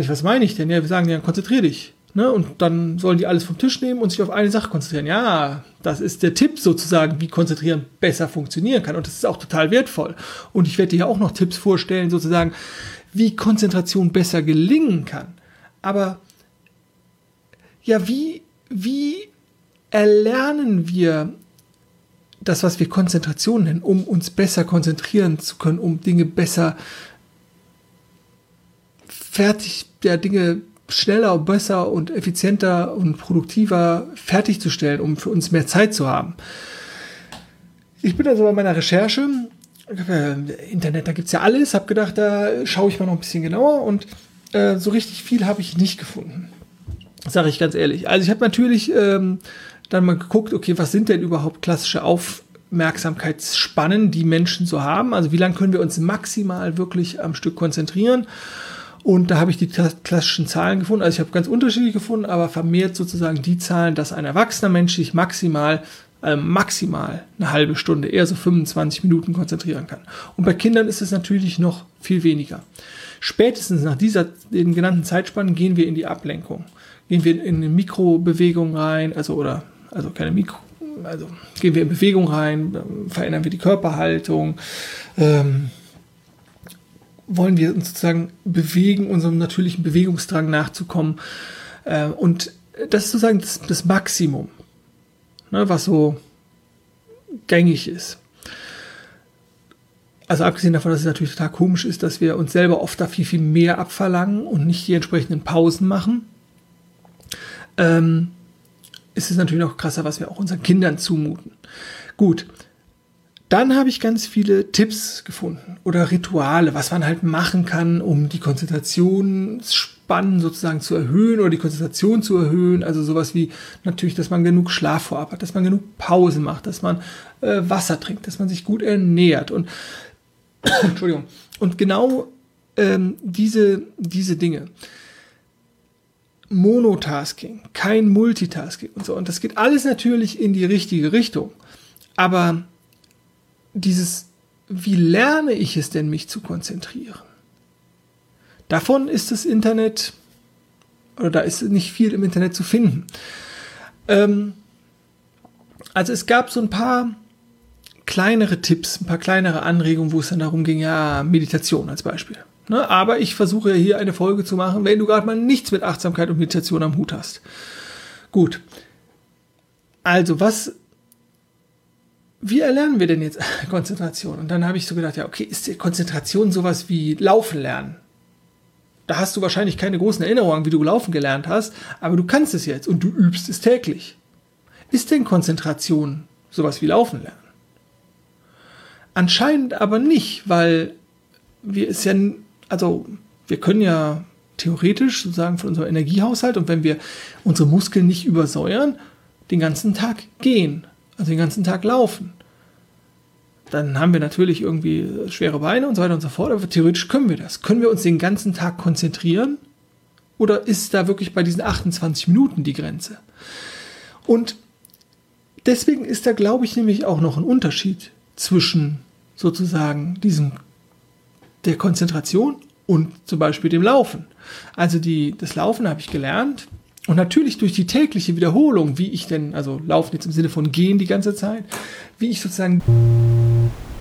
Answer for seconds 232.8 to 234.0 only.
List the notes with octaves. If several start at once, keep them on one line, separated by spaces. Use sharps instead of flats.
A#2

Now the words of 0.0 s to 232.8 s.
nicht, was meine ich denn? Ja, wir sagen ja, konzentrier dich. Ne? Und dann sollen die alles vom Tisch nehmen und sich auf eine Sache konzentrieren. Ja, das ist der Tipp sozusagen, wie Konzentrieren besser funktionieren kann. Und das ist auch total wertvoll. Und ich werde dir auch noch Tipps vorstellen, sozusagen, wie Konzentration besser gelingen kann. Aber ja, wie, wie erlernen wir das, was wir Konzentration nennen, um uns besser konzentrieren zu können, um Dinge besser fertig, ja, Dinge schneller und besser und effizienter und produktiver fertigzustellen, um für uns mehr Zeit zu haben. Ich bin also bei meiner Recherche Internet, da gibt es ja alles. Habe gedacht, da schaue ich mal noch ein bisschen genauer und äh, so richtig viel habe ich nicht gefunden. Sage ich ganz ehrlich. Also ich habe natürlich ähm, dann mal geguckt, okay, was sind denn überhaupt klassische Aufmerksamkeitsspannen, die Menschen so haben? Also wie lange können wir uns maximal wirklich am Stück konzentrieren? Und da habe ich die klassischen Zahlen gefunden. Also ich habe ganz unterschiedlich gefunden, aber vermehrt sozusagen die Zahlen, dass ein erwachsener Mensch sich maximal äh, maximal eine halbe Stunde, eher so 25 Minuten konzentrieren kann. Und bei Kindern ist es natürlich noch viel weniger. Spätestens nach dieser, den genannten Zeitspannen gehen wir in die Ablenkung. Gehen wir in eine Mikrobewegung rein, also oder, also keine Mikro, also gehen wir in Bewegung rein, verändern wir die Körperhaltung, ähm, wollen wir uns sozusagen bewegen, unserem natürlichen Bewegungsdrang nachzukommen. Äh, und das ist sozusagen das, das Maximum. Ne, was so gängig ist. Also abgesehen davon, dass es natürlich total komisch ist, dass wir uns selber oft da viel, viel mehr abverlangen und nicht die entsprechenden Pausen machen, ähm, ist es natürlich noch krasser, was wir auch unseren Kindern zumuten. Gut, dann habe ich ganz viele Tipps gefunden oder Rituale, was man halt machen kann, um die Konzentrationsspannen sozusagen zu erhöhen oder die Konzentration zu erhöhen. Also sowas wie natürlich, dass man genug Schlaf vorab hat, dass man genug Pause macht, dass man äh, Wasser trinkt, dass man sich gut ernährt und Entschuldigung. Und genau ähm, diese, diese Dinge. Monotasking, kein Multitasking und so. Und das geht alles natürlich in die richtige Richtung. Aber dieses, wie lerne ich es denn, mich zu konzentrieren? Davon ist das Internet, oder da ist nicht viel im Internet zu finden. Ähm, also es gab so ein paar kleinere Tipps, ein paar kleinere Anregungen, wo es dann darum ging, ja, Meditation als Beispiel. Ne? Aber ich versuche ja hier eine Folge zu machen, wenn du gerade mal nichts mit Achtsamkeit und Meditation am Hut hast. Gut. Also, was wie erlernen wir denn jetzt Konzentration? Und dann habe ich so gedacht, ja, okay, ist Konzentration sowas wie Laufen lernen? Da hast du wahrscheinlich keine großen Erinnerungen, wie du laufen gelernt hast, aber du kannst es jetzt und du übst es täglich. Ist denn Konzentration sowas wie Laufen lernen? Anscheinend aber nicht, weil wir es ja, also wir können ja theoretisch sozusagen von unserem Energiehaushalt und wenn wir unsere Muskeln nicht übersäuern, den ganzen Tag gehen also den ganzen Tag laufen. Dann haben wir natürlich irgendwie schwere Beine und so weiter und so fort, aber theoretisch können wir das. Können wir uns den ganzen Tag konzentrieren? Oder ist da wirklich bei diesen 28 Minuten die Grenze? Und deswegen ist da, glaube ich, nämlich auch noch ein Unterschied zwischen sozusagen diesem der Konzentration und zum Beispiel dem Laufen. Also die, das Laufen habe ich gelernt, und natürlich durch die tägliche Wiederholung, wie ich denn, also laufen jetzt im Sinne von gehen die ganze Zeit, wie ich sozusagen